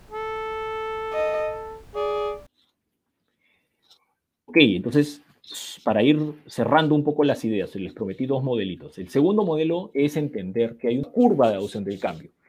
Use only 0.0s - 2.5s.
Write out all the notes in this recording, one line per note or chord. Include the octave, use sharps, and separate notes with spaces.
A4
D#5
G#4 D5